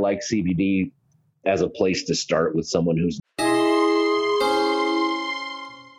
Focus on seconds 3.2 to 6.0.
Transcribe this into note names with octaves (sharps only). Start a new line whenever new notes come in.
E4 G#4 D#5 G#5 C6
C#4 C5